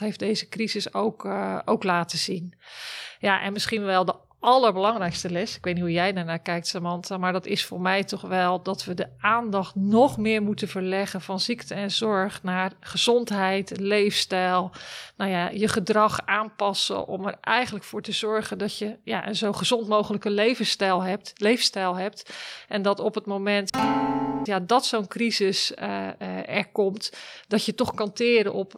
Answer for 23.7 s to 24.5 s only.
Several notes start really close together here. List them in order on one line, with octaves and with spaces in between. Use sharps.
C4 A3 C#3